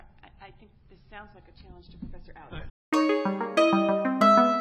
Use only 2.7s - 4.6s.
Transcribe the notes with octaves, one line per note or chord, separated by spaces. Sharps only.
D#4 C#5
G#4
G3
A#3
E4 D#5
G3
G3
C4
G#3 E5
B3